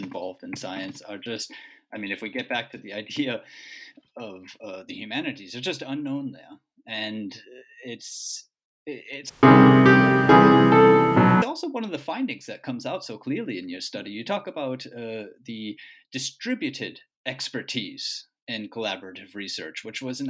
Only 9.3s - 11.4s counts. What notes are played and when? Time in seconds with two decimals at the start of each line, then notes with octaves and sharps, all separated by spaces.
9.43 C3 D#3 G3 G#4
9.86 G4
10.29 C3 E3 G3 G#4
10.72 A4
11.16 B2 F#3